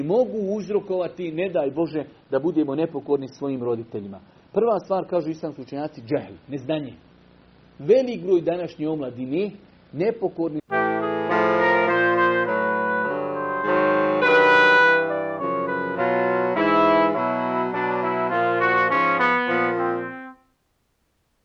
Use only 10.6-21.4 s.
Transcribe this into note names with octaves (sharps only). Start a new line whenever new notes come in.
A2 E3 G4
G#4
A2 F3
A#4
A#2 F3 C5
C5
A2 F#3 B4
G2 D3 F#3
C5
G#2 D#3 F#3
G2 D#3 F#3 B4
G2 E3
D5
F#2 C#3 F3 C#5
B4
B2 F#3 F4
G#2 E3 E4
B2 F#3 E4
B2 F#3 D4
E4
A#2 F3 F4
F#4
G#2 F3 C#4
B3
A#2 F3
C4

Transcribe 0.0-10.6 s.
mogu uzrokovati, ne daj Bože, da budemo nepokorni svojim roditeljima. Prva stvar, kažu islamski učenjaci, džehl, neznanje. Velik broj današnje omladine Nepokorni